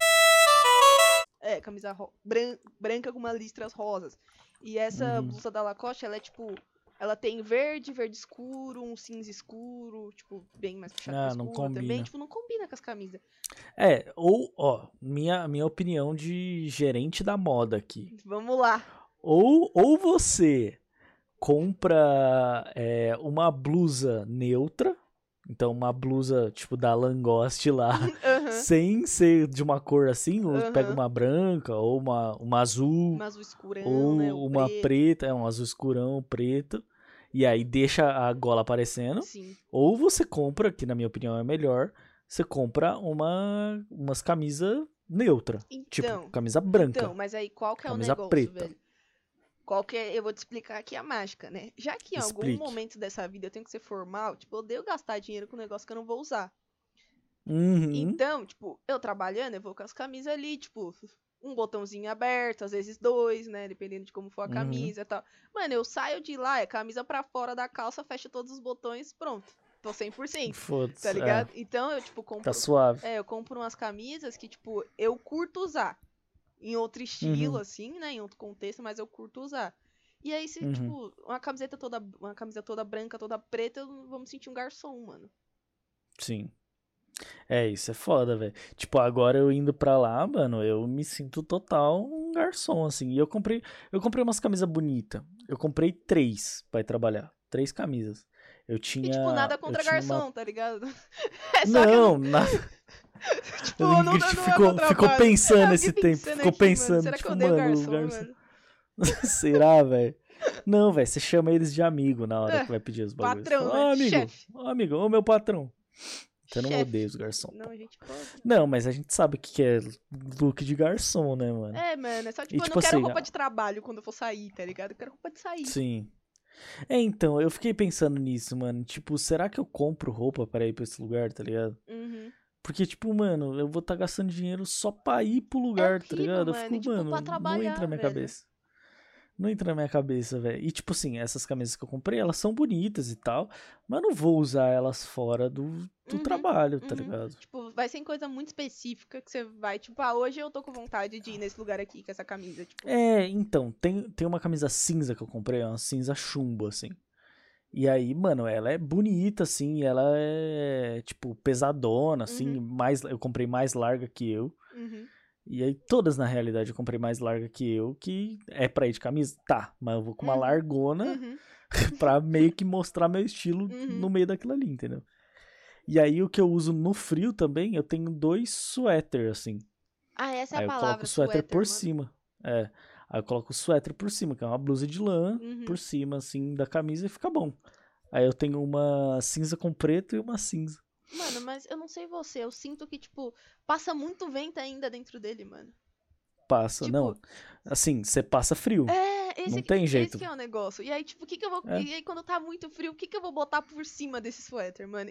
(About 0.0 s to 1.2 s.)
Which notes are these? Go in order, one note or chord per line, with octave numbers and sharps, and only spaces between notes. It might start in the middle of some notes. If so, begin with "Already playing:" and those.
Already playing: E5
D5
B4
C#5
E5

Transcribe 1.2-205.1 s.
é, camisa bran- branca com umas listras rosas. E essa Uhum. blusa da Lacoste, ela é tipo, ela tem verde, verde escuro, um cinza escuro, tipo, bem mais puxado Ah, não escuro também, combina. tipo, não combina com as camisas. É, ou, ó, minha, minha opinião de gerente da moda aqui. Vamos lá. Ou, ou você compra é, uma blusa neutra, então uma blusa tipo da Langoste lá, Aham. sem ser de uma cor assim, ou Aham. pega uma branca, ou uma, uma azul, Um azul escurão, ou né? uma preto. preta, é um azul escurão, preto, e aí deixa a gola aparecendo. Sim. Ou você compra, que na minha opinião é melhor, você compra uma umas camisa neutra, tipo Então, camisa branca. Então, mas aí qual que é Camisa o negócio, preta. velho? Qual que é, eu vou te explicar aqui a mágica, né? Já que em Explique. algum momento dessa vida eu tenho que ser formal, tipo, eu odeio gastar dinheiro com um negócio que eu não vou usar. Uhum. Então, tipo, eu trabalhando, eu vou com as camisas ali, tipo, um botãozinho aberto, às vezes dois, né? Dependendo de como for a Uhum. camisa e tal. Mano, eu saio de lá, é camisa pra fora da calça, fecha todos os botões, pronto. Tô 100%, Foda-se. tá ligado? Então eu, tipo, é, compro tá suave. é, eu compro umas camisas que, tipo, eu curto usar. Em outro estilo, Uhum. assim, né? Em outro contexto, mas eu curto usar. E aí, se, Uhum. tipo, uma camiseta toda. Uma camisa toda branca, toda preta, eu vou me sentir um garçom, mano. Sim. É, isso é foda, velho. Tipo, agora eu indo pra lá, mano, eu me sinto total um garçom, assim. E eu comprei, eu comprei umas camisas bonitas. Eu comprei três pra ir trabalhar. Três camisas. Eu tinha. E, tipo, nada eu contra garçom, uma- tá ligado? É só que Não, nada. tipo, não, não, não é ficou, ficou pensando Eu nesse fiquei tempo. pensando Ficou aqui, pensando, mano, será tipo, que eu odeio mano, o garçom, garçom. mano? Será, velho? Não, velho, você chama eles de amigo na hora É, que vai pedir os bagulhos. patrão, Fala, Ó, né? amigo, Chefe. ó, amigo, ô meu patrão. Você não Chefe. odeia os garçom. Não, a gente pode. Não, mas a gente sabe o que é look de garçom, né, mano? É, mano, é só tipo, eu tipo não quero assim, roupa de trabalho quando eu for sair, tá ligado? Eu quero roupa de sair. Sim. É, então, eu fiquei pensando nisso, mano. Tipo, será que eu compro roupa para ir pra esse lugar, tá ligado? Uhum. Porque, tipo, mano, eu vou estar gastando dinheiro só pra ir pro lugar, tá horrível, ligado? Eu mano, fico, e, tipo, mano, não entra na minha velho. cabeça. Não entra na minha cabeça, velho. E, tipo assim, essas camisas que eu comprei, elas são bonitas e tal, mas eu não vou usar elas fora do, do Uhum, trabalho, tá uhum. ligado? Tipo, vai ser em coisa muito específica que você vai, tipo, ah, hoje eu tô com vontade de ir nesse lugar aqui com essa camisa, tipo. É, então, tem, tem uma camisa cinza que eu comprei, é uma cinza chumbo, assim. E aí, mano, ela é bonita, assim, ela é, tipo, pesadona, assim, mais, eu comprei mais larga que eu. Uhum. E aí, todas, na realidade, eu comprei mais larga que eu, que é pra ir de camisa? Tá, mas eu vou com uma Uhum. largona Uhum. pra meio que mostrar meu estilo Uhum. no meio daquilo ali, entendeu? E aí, o que eu uso no frio também, eu tenho dois suéter, assim. Ah, essa é Aí a eu palavra. coloco o suéter, por mano. cima. É. Aí eu coloco o suéter por cima, que é uma blusa de lã Uhum. por cima, assim, da camisa e fica bom. Aí eu tenho uma cinza com preto e uma cinza. Mano, mas eu não sei você, eu sinto que, tipo, passa muito vento ainda dentro dele, mano. Passa, Tipo- não. Assim, você passa frio. É, esse, Não tem esse jeito. que é o negócio. E aí, tipo, o que que eu vou. É. E aí, quando tá muito frio, o que que eu vou botar por cima desse suéter, mano?